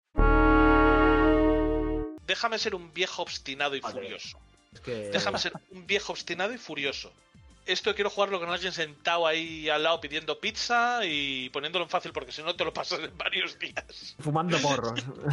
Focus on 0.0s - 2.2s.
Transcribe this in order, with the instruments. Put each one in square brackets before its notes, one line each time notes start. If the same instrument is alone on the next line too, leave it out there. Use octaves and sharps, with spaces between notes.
[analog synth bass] D#1 [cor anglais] C#4 [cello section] D#4 F#4 [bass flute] A4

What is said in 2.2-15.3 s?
Déjame ser un viejo obstinado y Vale. furioso. Es que... Déjame ser un viejo obstinado y furioso. esto quiero jugarlo con alguien sentado ahí al lado pidiendo pizza y poniéndolo en fácil porque si no te lo pasas en varios días. Fumando porros.